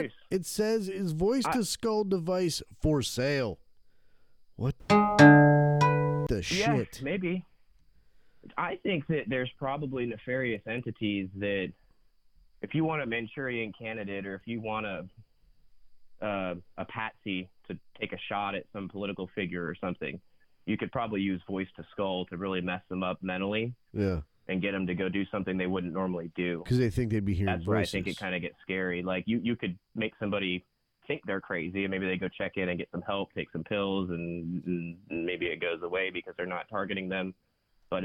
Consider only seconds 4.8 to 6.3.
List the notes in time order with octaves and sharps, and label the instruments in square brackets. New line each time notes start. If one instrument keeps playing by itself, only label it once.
[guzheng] G#3
D3
B4